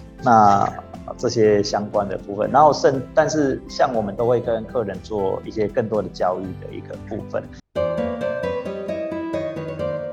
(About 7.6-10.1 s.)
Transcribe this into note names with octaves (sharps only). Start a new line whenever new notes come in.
E2 C5 D5
A#3 B4 C#5
C3 C5 D5
C4 B4 C#5
G3 C#5 D#5
E4 C#5 D#5
E4
D#3 C#5 D#5
D#3 B4 C#5
C#5
A#3 C5 D5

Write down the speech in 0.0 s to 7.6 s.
那这些相关的部分，然后甚，但是像我们都会跟客人做一些更多的交易的一个部分，